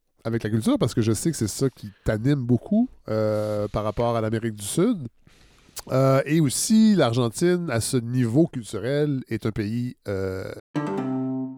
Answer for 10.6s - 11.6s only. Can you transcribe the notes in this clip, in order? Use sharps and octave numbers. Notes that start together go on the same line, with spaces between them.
D3
G2
C3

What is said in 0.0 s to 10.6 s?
avec la culture parce que je sais que c'est ça qui t'anime beaucoup euh, par rapport à l'Amérique du Sud. Euh, et aussi, l'Argentine, à ce niveau culturel, est un pays euh,